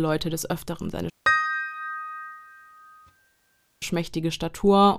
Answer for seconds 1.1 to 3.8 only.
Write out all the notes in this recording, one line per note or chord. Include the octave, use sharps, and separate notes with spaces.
D#6 G6 A#6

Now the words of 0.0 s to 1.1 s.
Leute des Öfteren seine